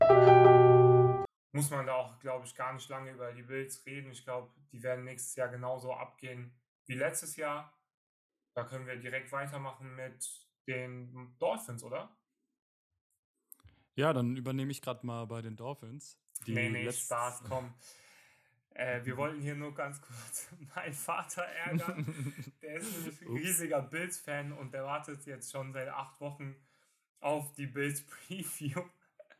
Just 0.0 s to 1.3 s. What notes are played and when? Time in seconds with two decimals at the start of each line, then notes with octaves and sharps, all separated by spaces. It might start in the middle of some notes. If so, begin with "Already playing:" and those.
0.01 E5
0.09 B2 G4 G5
0.27 G4 G5
0.44 G4 G5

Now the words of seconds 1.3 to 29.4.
muss man da auch, glaube ich, gar nicht lange über die Bills reden. Ich glaube, die werden nächstes Jahr genauso abgehen wie letztes Jahr. Da können wir direkt weitermachen mit den Dolphins, oder? Ja, dann übernehme ich gerade mal bei den Dolphins. Die nee, nee, Spaß, komm. Äh, wir wollten hier nur ganz kurz meinen Vater ärgern. Der ist ein riesiger Bills-Fan und der wartet jetzt schon seit acht Wochen auf die Bills-Preview.